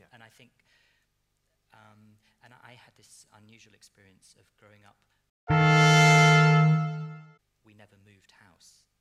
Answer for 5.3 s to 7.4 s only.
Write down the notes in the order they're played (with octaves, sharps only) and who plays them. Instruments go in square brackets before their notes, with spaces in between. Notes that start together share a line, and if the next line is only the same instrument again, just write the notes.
[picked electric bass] D#3 [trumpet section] A4 F5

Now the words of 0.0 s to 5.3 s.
yeah. And I think um, and I had this unusual experience of growing up,